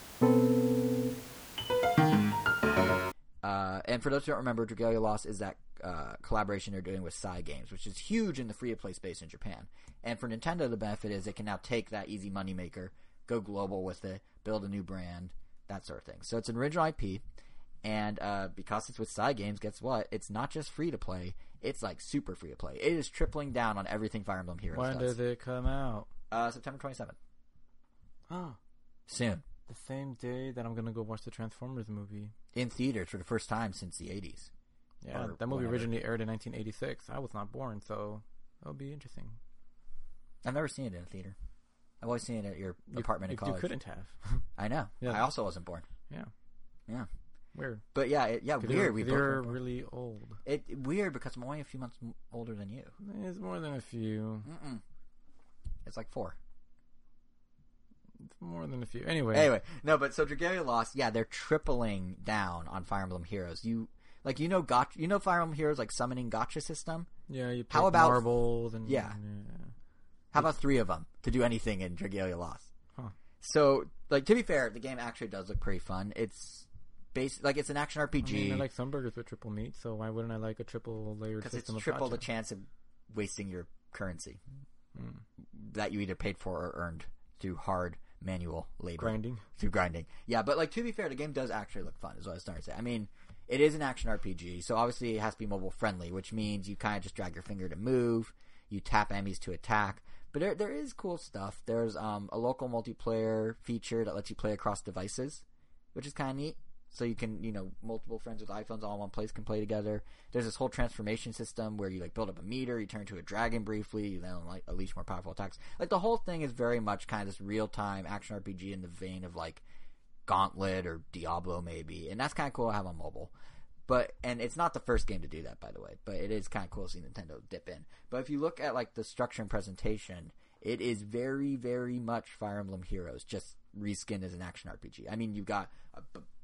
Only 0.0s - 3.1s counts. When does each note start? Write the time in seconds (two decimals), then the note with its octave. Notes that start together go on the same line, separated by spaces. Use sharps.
0.21 B2 B3 C4 A4 B4
1.58 F#7
1.70 B4
1.83 F5
1.97 D#3
2.12 G#2
2.32 A#5
2.46 F6
2.63 D2
2.77 F#2
2.89 F#2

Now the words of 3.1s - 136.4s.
Uh, and for those who don't remember, Dragalia Lost is that uh, collaboration they're doing with Cygames, which is huge in the free to play space in Japan. And for Nintendo, the benefit is it can now take that easy moneymaker, go global with it, build a new brand, that sort of thing. So it's an original IP. And uh, because it's with Cygames, guess what? It's not just free to play; it's like super free to play. It is tripling down on everything Fire Emblem Heroes When does. does it come out? Uh, September twenty seventh, Oh, soon. the same day that I'm gonna go watch the Transformers movie. In theaters for the first time since the 80s. Yeah, that movie originally aired in 1986. I was not born, so that'll be interesting. I've never seen it in a theater. I've always seen it at your You- apartment in college. You couldn't have. I know. Yeah. I also wasn't born. yeah, Yeah. weird. But yeah, it, yeah, weird. We they're really old. it weird because I'm only a few months older than you. It's more than a few. Mm-mm. It's like four. More than a few. Anyway, Anyway, no, but so Dragalia Lost, yeah, they're tripling down on Fire Emblem Heroes. You like you know gacha, you know Fire Emblem Heroes like summoning gacha system. Yeah, you How about- marbles and Yeah. yeah. How about three of them to do anything in Dragalia Lost? Huh. So, like to be fair, the game actually does look pretty fun. It's base like it's an action I RPG mean, I like some burgers with triple meat, so why wouldn't I like a triple layered because it's system of triple the chance of wasting your currency Hmm. that you either paid for or earned through hard manual labor grinding. through grinding. Yeah, but like to be fair, the game does actually look fun. Is what I was starting to say. I mean, it is an action RPG, so obviously it has to be mobile friendly, which means you kind of just drag your finger to move, you tap enemies to attack. But there, there is cool stuff. There's um, a local multiplayer feature that lets you play across devices, which is kind of neat. So you can, you know, multiple friends with iPhones all in one place can play together. There's this whole transformation system where you like build up a meter, you turn into a dragon briefly, you then like unleash more powerful attacks. Like the whole thing is very much kind of this real time action RPG in the vein of like Gauntlet or Diablo maybe, and that's kind of cool to have on mobile. But and it's not the first game to do that, by the way. But it is kind of cool to see Nintendo dip in. But if you look at like the structure and presentation, it is very, very much Fire Emblem Heroes, just reskinned as an action RPG. I mean, you've got a b-